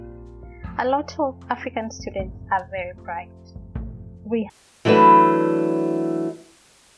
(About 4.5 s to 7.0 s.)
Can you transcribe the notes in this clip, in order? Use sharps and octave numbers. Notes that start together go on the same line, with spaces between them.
E3 F#3 A3 D4 B4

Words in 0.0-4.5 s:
a lot of African students are very bright. We